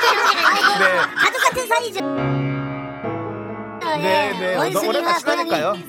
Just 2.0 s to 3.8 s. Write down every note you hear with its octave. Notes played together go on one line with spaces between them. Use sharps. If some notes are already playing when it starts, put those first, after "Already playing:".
Already playing: C#4 D#4 F#4
C#2 B2
B1 A2 E3 A3
G#3
A3